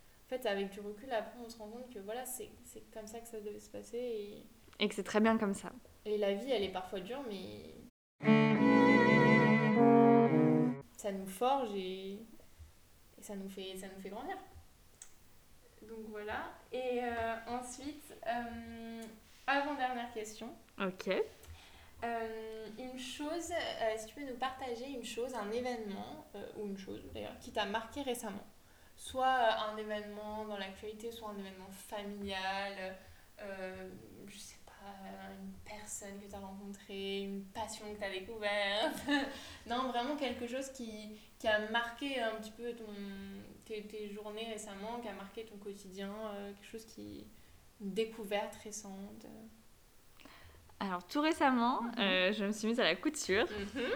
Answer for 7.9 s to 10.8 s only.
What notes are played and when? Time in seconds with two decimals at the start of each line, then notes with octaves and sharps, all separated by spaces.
8.22 D3 A3
8.57 C2 A3 C#4 B4
9.06 D3
9.76 C#3 A#3 C#4
10.29 D#3 B3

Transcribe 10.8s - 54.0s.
ça nous forge et, et ça, nous fait, ça nous fait grandir. Donc voilà. Et euh, ensuite, euh, avant-dernière question. ok Euh, une chose, si tu peux nous partager une chose, un événement, ou une chose d'ailleurs, qui t'a marqué récemment. Soit euh, un événement dans l'actualité, soit un événement familial, euh, je sais pas, une personne que tu as rencontrée, une passion que tu as découverte. non, vraiment quelque chose qui, qui, a marqué un petit peu ton, tes, tes, journées récemment, qui a marqué ton quotidien, quelque chose qui. une découverte récente. Alors tout récemment, mhm. euh, je me suis mise à la couture. Mhm.